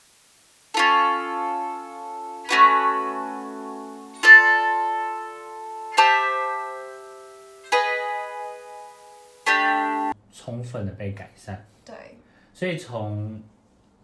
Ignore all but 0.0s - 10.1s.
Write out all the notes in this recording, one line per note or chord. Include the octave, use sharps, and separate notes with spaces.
C#4 F4 A4
A3 C#4 F#4 B4
F4 A4 D5
G4 C5 E5 A5
G#4 B4 D#5
A3 D4 G4